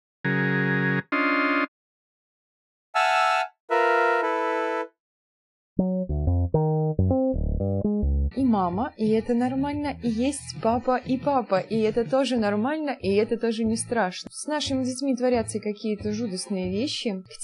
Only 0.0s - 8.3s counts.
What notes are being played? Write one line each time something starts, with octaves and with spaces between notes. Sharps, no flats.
C#3 F#3 G#4 A#4
C#4 D4 F4 D#5 C6
E5 F#5 G#5 A5 E6 F6
F4 A#4 B4 E5
E4 A4 B4
F#3
D2
F2
D#3
F#2
C4
D1
G2
G#3
C#2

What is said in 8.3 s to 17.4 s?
и мама, и это нормально, и есть папа и папа, и это тоже нормально, и это тоже не страшно. С нашими детьми творятся какие-то жудостные вещи. К